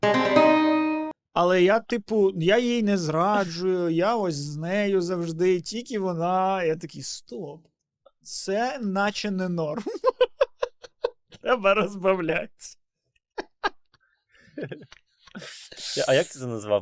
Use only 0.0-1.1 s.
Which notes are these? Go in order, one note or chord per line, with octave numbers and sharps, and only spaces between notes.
G#3
C4
G3
D#4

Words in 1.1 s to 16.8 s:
але я, типу, я їй не зраджую, я ось з нею завжди, тільки вона. Я такий, стоп. Це наче не норм. Треба розбавлятися. А як ти це назвав?